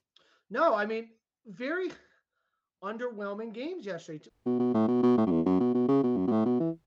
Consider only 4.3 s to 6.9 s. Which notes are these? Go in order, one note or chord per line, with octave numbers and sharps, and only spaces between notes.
B2
B2
A2
B2
B2
A2
F#2
E2
F#2
B2
B2
C#3
B2
F#2
B2
A2
B2
E3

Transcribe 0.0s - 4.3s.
No, I mean, very underwhelming games yesterday.